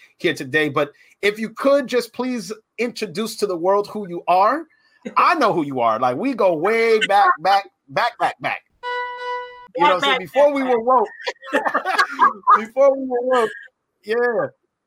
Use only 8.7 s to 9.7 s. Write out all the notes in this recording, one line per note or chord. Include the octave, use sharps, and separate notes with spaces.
B4
B4